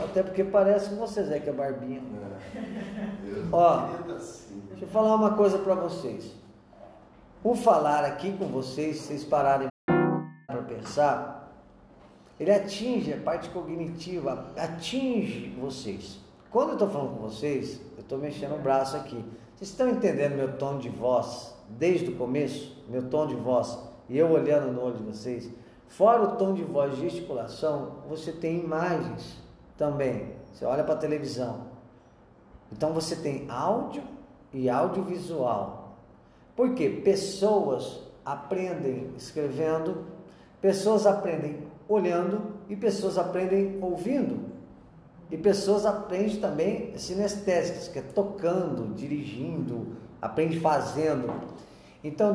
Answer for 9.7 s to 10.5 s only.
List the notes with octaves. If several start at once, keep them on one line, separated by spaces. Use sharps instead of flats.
D#3 F#3 B3 F4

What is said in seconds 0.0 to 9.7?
até porque parece com você, Zé, que é barbinha. É. Ó, deixa eu falar uma coisa para vocês. O falar aqui com vocês, se vocês pararem